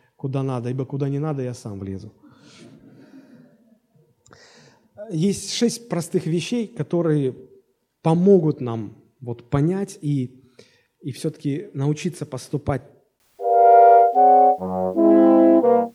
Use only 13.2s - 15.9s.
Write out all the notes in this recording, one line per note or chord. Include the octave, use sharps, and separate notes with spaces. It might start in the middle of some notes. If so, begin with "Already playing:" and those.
G4 A#4 B4 D5 F5
C4 G#4 C#5 D5 F#5
F#2
G#3 C4 E4
C2 A#3 B4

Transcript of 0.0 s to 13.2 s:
куда надо, ибо куда не надо, я сам влезу. Есть шесть простых вещей, которые помогут нам вот понять и, и все-таки научиться поступать